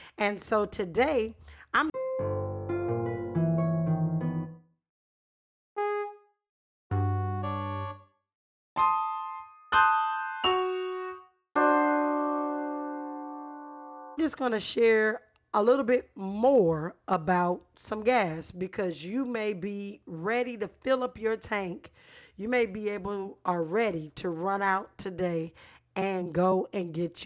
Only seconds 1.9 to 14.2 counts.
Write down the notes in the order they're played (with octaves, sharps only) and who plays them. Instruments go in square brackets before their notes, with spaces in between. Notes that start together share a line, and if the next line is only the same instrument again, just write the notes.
[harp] C5
G1
F4
A#2
B4
E3
C#5
D#3
B3
[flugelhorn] G#4
[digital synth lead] G2 [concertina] F#4
[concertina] D4 C#5 D5
[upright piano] A5 C6 D#6
A5 C6 D#6 F#6 G6
F#4 C#6 F7
[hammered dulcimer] D4 F#4 C5 D#5